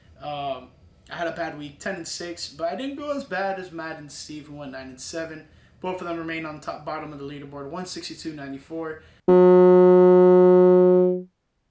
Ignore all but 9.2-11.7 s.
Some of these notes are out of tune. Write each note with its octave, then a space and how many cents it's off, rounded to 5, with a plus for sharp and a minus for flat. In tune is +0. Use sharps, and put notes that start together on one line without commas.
F#3 -35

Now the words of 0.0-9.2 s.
Um, I had a bad week, 10 and 6, but I didn't go as bad as Matt and Steve, who went 9 and 7. Both of them remain on top bottom of the leaderboard, 162.94,